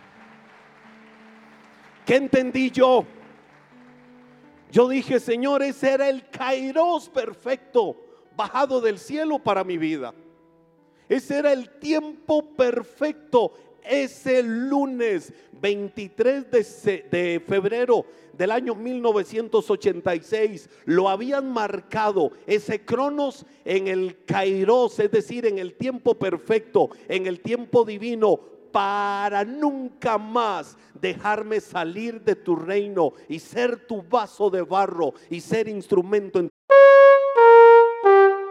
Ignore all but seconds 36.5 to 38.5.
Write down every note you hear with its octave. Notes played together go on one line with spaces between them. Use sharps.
C#5
A#4
G4